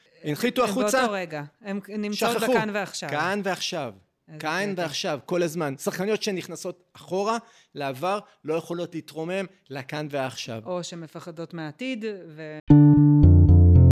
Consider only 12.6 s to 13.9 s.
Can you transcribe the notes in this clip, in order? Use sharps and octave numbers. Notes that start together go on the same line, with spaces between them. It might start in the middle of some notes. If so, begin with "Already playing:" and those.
D3 D4
D3
F2
F2
C3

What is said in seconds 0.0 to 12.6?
הנחיתו החוצה, באותו רגע. הן נמצאות שכחו. בכאן ועכשיו. כאן ועכשיו. כאן. ועכשיו, כל הזמן. שחקניות שנכנסות אחורה, לעבר, לא יכולות להתרומם לכאן ועכשיו. או שמפחדות מהעתיד, ו...